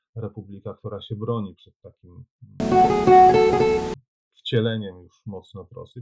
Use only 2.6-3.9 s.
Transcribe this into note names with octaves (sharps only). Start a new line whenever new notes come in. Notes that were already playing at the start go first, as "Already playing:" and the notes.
Already playing: E2 B2 F#3 A3
F#4
A4
G#4
F#4
G#4
A4
G#4
A4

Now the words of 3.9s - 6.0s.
wcieleniem już mocno w Rosji.